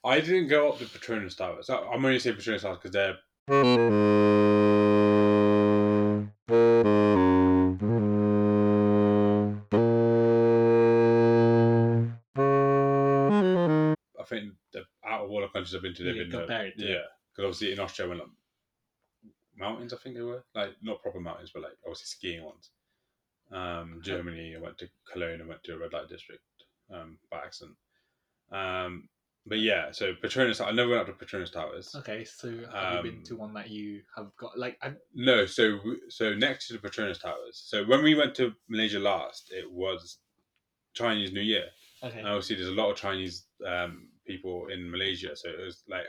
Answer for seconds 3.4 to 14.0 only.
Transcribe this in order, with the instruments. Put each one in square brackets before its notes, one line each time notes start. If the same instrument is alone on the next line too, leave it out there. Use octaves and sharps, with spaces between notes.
[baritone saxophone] C#3
B2
A#2
G#2
A#2
G#2
F#2
G#2
A#2
G#2
G#2
A#2
C#3
G#3
F#3
F3
D#3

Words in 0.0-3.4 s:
I didn't go up the Petronas Towers. I'm only saying Petronas Towers because they're,